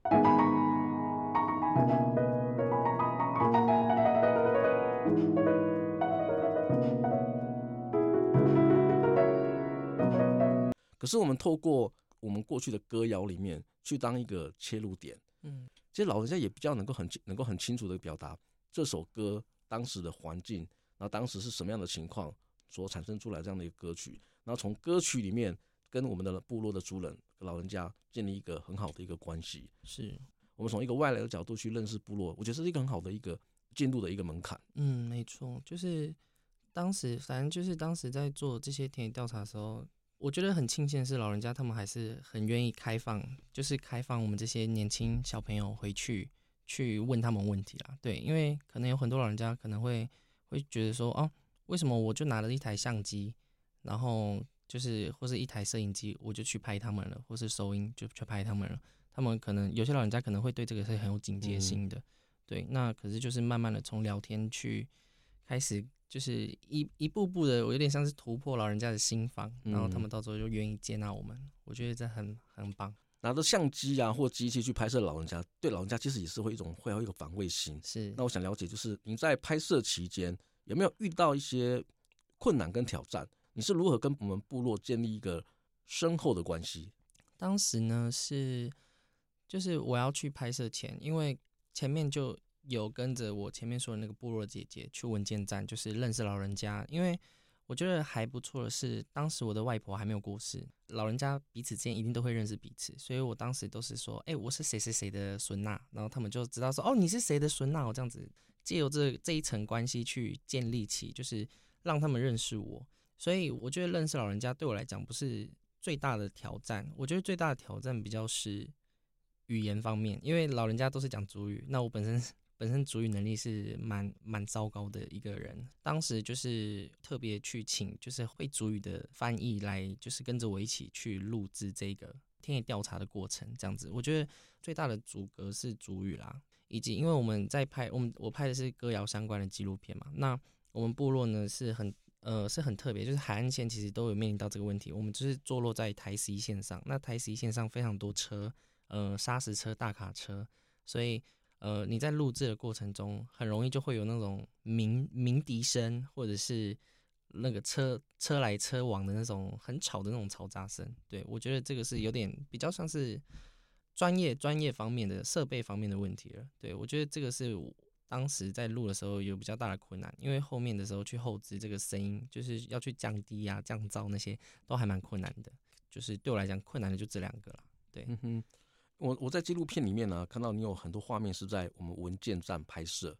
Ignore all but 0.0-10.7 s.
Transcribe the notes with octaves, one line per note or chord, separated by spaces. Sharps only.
F#5
G#2 D#3 G#3 B3 E5 G#5
G#5 B5
A#5 C#6
A#5 C#6
A#5 C#6
G#5 B5
C#2 B2 A#3 E5 G#5
E5 G#5
B4 D#5
A#4 C#5
G#5 B5
A#5 C#6
B5 D#6
A#5 C#6
C#6
A#2 A#3 G#5 B5
F#5 A#5
E5 G#5
G#5
F#5
E5
D#5 F#5
E5
B4 D#5
A#4
B4
C#5
B4 D#5
G#2 E3 G#3
C#5
B4 D#5
F#5
E5
D#5
A#4 C#5
D#5
C#5 E5
B4 D#5
C#2 B2 A#3 B4 D#5
F#5
C#5 E5
E4 G#4
F#4
C#2 C#3 G#3 E4
F#4
E4
F#4
E4
F#4
F#4 A#4
C#5 E5
B2 F#3 B3 B4 D#5
C#5
B4 D#5
C#5 E5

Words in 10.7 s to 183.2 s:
可是我们透过我们过去的歌谣里面去当一个切入点，嗯，其实老人家也比较能够很能够很清楚的表达这首歌当时的环境，然后当时是什么样的情况所产生出来这样的一个歌曲，然后从歌曲里面跟我们的部落的族人老人家建立一个很好的一个关系，是。我们从一个外来的角度去认识部落，我觉得这是一个很好的一个进入的一个门槛。嗯，没错，就是当时反正就是当时在做这些田野调查的时候，我觉得很庆幸的是老人家他们还是很愿意开放，就是开放我们这些年轻小朋友回去去问他们问题啦。对，因为可能有很多老人家可能会会觉得说，哦，为什么我就拿了一台相机，然后就是或是一台摄影机，我就去拍他们了，或是收音就去拍他们了。他们可能有些老人家可能会对这个是很有警戒心的，嗯、对。那可是就是慢慢的从聊天去开始，就是一一步步的，我有点像是突破老人家的心防，然后他们到时候就愿意接纳我们。嗯、我觉得这很很棒。拿着相机啊或机器去拍摄老人家，对老人家其实也是会一种会有一个防卫心。是。那我想了解，就是您在拍摄期间有没有遇到一些困难跟挑战？你是如何跟我们部落建立一个深厚的关系？当时呢是。就是我要去拍摄前，因为前面就有跟着我前面说的那个部落姐姐去文件站，就是认识老人家。因为我觉得还不错的是，当时我的外婆还没有过世，老人家彼此之间一定都会认识彼此，所以我当时都是说，哎、我是谁谁谁的孙娜，然后他们就知道说，哦，你是谁的孙娜，我这样子借由这这一层关系去建立起，就是让他们认识我。所以我觉得认识老人家对我来讲不是最大的挑战，我觉得最大的挑战比较是语言方面，因为老人家都是讲主语，那我本身。本身主语能力是蛮蛮糟糕的一个人，当时就是特别去请就是会主语的翻译来，就是跟着我一起去录制这个田野调查的过程，这样子。我觉得最大的阻隔是主语啦，以及因为我们在拍我们我拍的是歌谣相关的纪录片嘛，那我们部落呢是很呃是很特别，就是海岸线其实都有面临到这个问题，我们就是坐落在台十一线上，那台十一线上非常多车，呃砂石车、大卡车，所以。呃，你在录制的过程中，很容易就会有那种鸣鸣笛声，或者是那个车车来车往的那种很吵的那种嘈杂声。对，我觉得这个是有点比较像是专业专业方面的设备方面的问题了。对，我觉得这个是当时在录的时候有比较大的困难，因为后面的时候去后置这个声音，就是要去降低啊、降噪那些，都还蛮困难的。就是对我来讲，困难的就这两个了。对。我我在纪录片里面呢、啊，看到你有很多画面是在我们文件站拍摄。